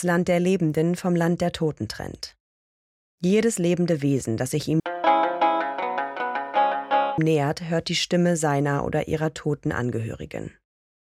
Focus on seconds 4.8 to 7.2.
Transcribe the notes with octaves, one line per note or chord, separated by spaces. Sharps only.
F3
G#3 C#4 E4
F3
G#3 C#4 E4
C#3
F#3 B3
C#3
F#3 B3
C#3
F3 G#3 C#4
C#3
F3 G#3 C#4